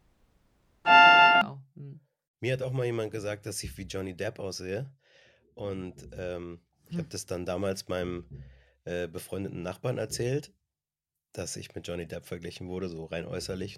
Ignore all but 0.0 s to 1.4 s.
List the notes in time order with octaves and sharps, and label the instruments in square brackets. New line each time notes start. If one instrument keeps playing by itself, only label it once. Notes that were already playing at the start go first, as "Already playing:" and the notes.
[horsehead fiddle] F5 [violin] A5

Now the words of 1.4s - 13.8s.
auch. Mhm. Mir hat auch mal jemand gesagt, dass ich wie Johnny Depp aussehe. Und ähm, ich habe das dann damals meinem äh, befreundeten Nachbarn erzählt, dass ich mit Johnny Depp verglichen wurde, so rein äußerlich.